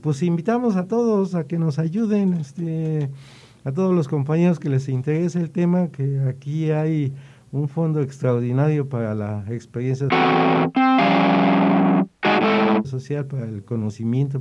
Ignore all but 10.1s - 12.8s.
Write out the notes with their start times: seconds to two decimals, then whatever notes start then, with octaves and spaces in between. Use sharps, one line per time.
10.12 E2 C4 F#4 A4 F#5
10.76 C4
10.98 F3 G3 C#4 G4 F5
12.25 G#3 D4 D#4 F#4 G#4
12.41 A2 G#3 A4